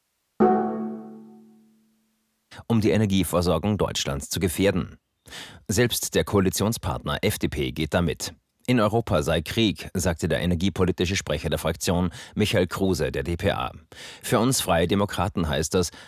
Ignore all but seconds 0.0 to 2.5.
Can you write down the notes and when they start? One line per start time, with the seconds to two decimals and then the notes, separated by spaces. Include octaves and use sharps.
0.40 A3 F#4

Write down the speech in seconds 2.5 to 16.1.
um die Energieversorgung Deutschlands zu gefährden. Selbst der Koalitionspartner FDP geht damit. In Europa sei Krieg, sagte der energiepolitische Sprecher der Fraktion Michael Kruse der DPA. Für uns Freie Demokraten heißt das,